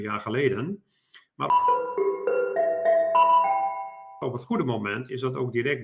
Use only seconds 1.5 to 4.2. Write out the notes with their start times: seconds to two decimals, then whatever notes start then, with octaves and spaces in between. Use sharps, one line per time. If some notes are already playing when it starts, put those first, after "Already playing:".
Already playing: B5
1.68 B4
1.98 G4
2.27 B4
2.56 E5
2.85 E5
3.15 B5
3.44 G5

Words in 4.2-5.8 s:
op het goede moment is dat ook direct